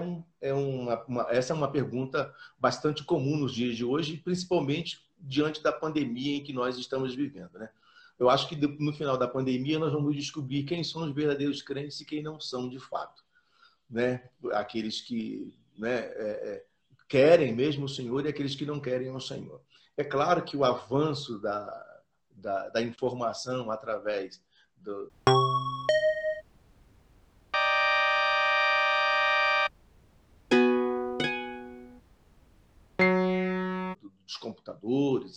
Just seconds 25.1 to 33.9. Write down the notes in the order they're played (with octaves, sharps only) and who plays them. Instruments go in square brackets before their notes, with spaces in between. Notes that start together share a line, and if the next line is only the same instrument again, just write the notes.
[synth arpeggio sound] C3 [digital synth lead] C#6
[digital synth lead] D#5
[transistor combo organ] D5 D#5 G5 A#5 D6
[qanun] B3 F#4 B4 G#5
F#5 G#5
[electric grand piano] F#3 C7